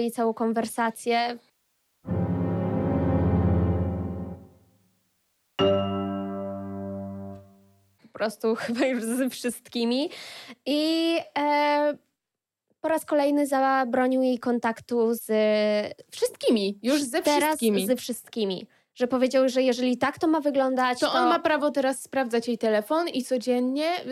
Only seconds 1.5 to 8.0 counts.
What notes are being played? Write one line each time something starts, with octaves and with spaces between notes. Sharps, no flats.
F2 G#2 C#3 E3 F#3 C4
G2 G3 E6 F7